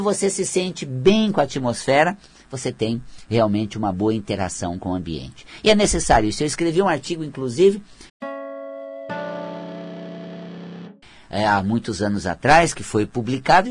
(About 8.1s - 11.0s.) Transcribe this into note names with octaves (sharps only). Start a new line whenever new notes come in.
C#4 E5
F3 G#3 D4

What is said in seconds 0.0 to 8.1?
você se sente bem com a atmosfera, você tem realmente uma boa interação com o ambiente. E é necessário isso. Eu escrevi um artigo, inclusive,